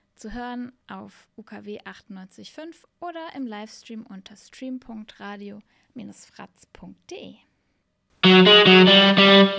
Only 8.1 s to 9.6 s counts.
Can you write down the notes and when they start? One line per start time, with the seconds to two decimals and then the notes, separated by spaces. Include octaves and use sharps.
8.25 F#3
8.46 G#3
8.66 F#3
8.87 G3
9.18 G3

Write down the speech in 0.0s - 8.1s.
zu hören auf UKW 98.5 oder im Livestream unter stream.radio-fratz.de.